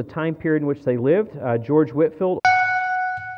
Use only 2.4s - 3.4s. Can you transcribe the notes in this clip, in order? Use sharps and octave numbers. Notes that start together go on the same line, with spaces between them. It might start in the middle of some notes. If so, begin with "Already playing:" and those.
F#5